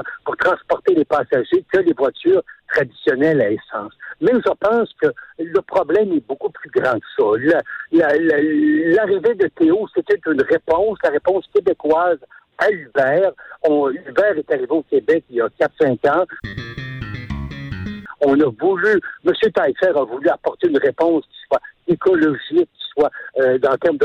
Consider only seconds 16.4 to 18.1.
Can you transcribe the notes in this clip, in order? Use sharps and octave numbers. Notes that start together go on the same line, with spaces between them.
G2
A#2
C3
G#2
B2
C#2
C#3
F#2
G#3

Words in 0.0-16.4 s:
pour transporter les passagers que les voitures traditionnelles à essence. Mais je pense que le problème est beaucoup plus grand que ça. L'arrivée de Théo, c'était une réponse, la réponse québécoise à Uber. On, est arrivé au Québec il y a 4-5 ans.